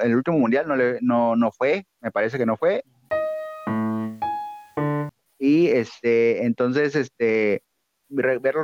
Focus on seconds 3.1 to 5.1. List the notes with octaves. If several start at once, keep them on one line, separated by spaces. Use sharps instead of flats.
D#5
A2
G#5
D3